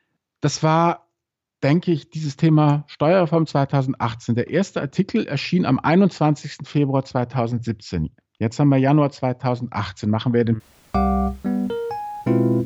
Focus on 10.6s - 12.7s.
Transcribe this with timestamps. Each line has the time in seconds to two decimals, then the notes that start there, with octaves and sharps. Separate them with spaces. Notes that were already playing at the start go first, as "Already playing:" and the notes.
10.94 C2 G3 G4 F5 F#5 D6
11.44 G3 B3
11.70 A#4
11.91 G#5
12.26 B2 G#3 C4 E4 F4 B4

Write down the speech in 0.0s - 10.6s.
das war, denke ich, dieses Thema Steuerreform 2018. Der erste Artikel erschien am 21. Februar 2017. Jetzt haben wir Januar 2018, machen wir den mhm.